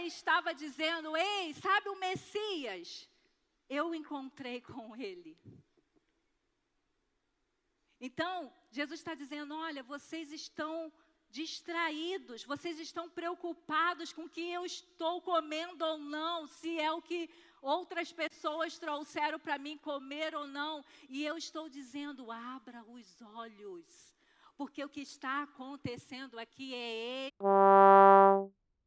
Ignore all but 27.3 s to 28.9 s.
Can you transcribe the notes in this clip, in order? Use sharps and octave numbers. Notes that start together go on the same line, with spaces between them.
G3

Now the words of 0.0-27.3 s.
estava dizendo: Ei, sabe o Messias? Eu encontrei com ele. Então, Jesus está dizendo: olha, vocês estão distraídos, vocês estão preocupados com o que eu estou comendo ou não, se é o que outras pessoas trouxeram para mim comer ou não. E eu estou dizendo: abra os olhos porque o que está acontecendo aqui é